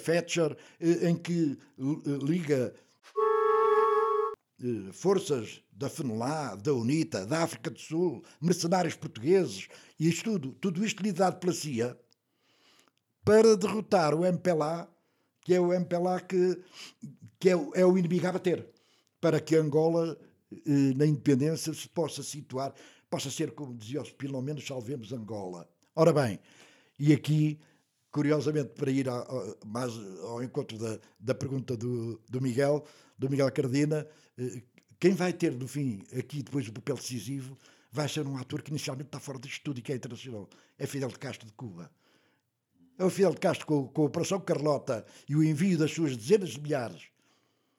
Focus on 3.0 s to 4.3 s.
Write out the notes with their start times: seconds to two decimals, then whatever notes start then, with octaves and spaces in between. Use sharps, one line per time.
3.16 G#4 A4 C#6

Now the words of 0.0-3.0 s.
Thatcher, eh, em que eh, liga